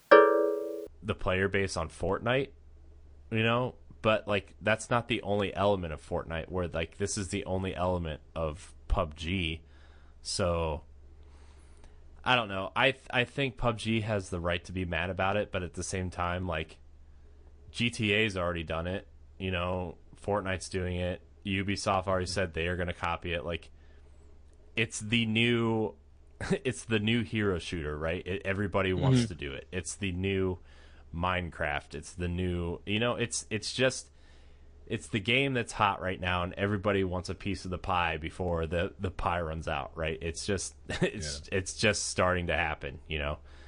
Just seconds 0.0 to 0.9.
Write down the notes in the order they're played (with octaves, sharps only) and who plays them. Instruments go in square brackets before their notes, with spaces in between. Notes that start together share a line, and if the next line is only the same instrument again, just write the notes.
[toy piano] E4 G#4 A4 B4 C#5 D5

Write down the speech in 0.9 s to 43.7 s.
the player base on Fortnite, you know, but like that's not the only element of Fortnite where like this is the only element of PUBG. So I don't know. I th- I think PUBG has the right to be mad about it, but at the same time like GTA's already done it, you know, Fortnite's doing it. Ubisoft already said they are going to copy it like it's the new it's the new hero shooter, right? It, everybody wants mm-hmm. to do it. It's the new Minecraft. It's the new, you know, it's it's just it's the game that's hot right now and everybody wants a piece of the pie before the the pie runs out, right? It's just it's it's just starting to happen, you know.